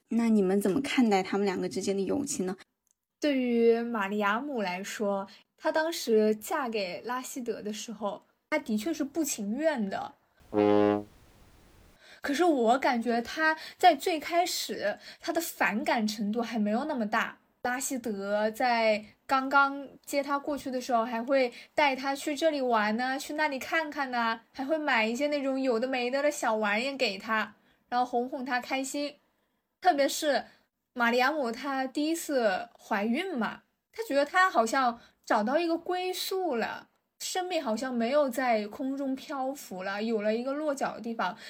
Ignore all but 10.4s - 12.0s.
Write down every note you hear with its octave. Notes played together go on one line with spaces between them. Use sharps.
G#2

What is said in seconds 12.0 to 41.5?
可是我感觉她在最开始，她的反感程度还没有那么大。拉希德在刚刚接他过去的时候，还会带他去这里玩呢，去那里看看呢，还会买一些那种有的没的的小玩意给他，然后哄哄他开心。特别是玛丽亚姆，她第一次怀孕嘛，她觉得她好像找到一个归宿了。生命好像没有在空中漂浮了，有了一个落脚的地方。